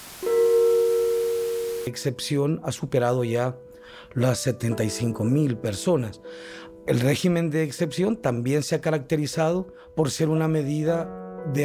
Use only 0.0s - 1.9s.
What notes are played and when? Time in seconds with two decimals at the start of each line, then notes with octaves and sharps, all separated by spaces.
0.23 F#4 A#4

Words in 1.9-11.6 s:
excepción ha superado ya las 75 mil personas. El régimen de excepción también se ha caracterizado por ser una medida de